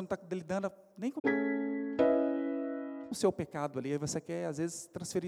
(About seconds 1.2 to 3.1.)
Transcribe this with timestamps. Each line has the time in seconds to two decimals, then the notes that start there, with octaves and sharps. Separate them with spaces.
1.24 A3 C#4 G#4 G#6 B6
1.99 C#4 E4 B4 D#5 E5